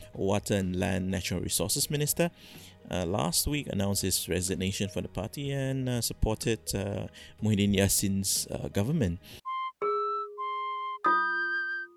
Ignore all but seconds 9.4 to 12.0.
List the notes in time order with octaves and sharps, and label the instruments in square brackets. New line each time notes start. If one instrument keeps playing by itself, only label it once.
[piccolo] C6
[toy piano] G#4 [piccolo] E6
[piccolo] C6
[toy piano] F4 D#6 [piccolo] G6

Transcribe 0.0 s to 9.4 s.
Water and Land Natural Resources Minister. Uh, last week announced his resignation from the party and uh, supported uh, Muhyiddin Yassin's uh, government.